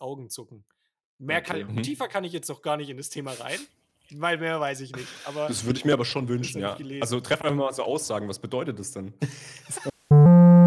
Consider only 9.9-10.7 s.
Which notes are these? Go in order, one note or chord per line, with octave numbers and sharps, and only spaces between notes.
D3
F3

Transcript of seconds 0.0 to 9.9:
Augenzucken. Mehr okay. kann, mhm. tiefer kann ich jetzt noch gar nicht in das Thema rein. Weil mehr weiß ich nicht. Aber das würde ich mir aber schon wünschen, ja. Also treffen wir mal so Aussagen. Was bedeutet das denn?